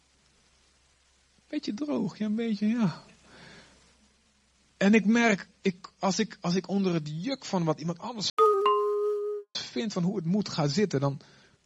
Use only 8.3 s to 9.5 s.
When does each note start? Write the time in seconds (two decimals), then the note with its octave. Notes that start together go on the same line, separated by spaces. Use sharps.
8.38 A4 D#6
8.46 G#4
8.53 G4
8.61 G#4 C6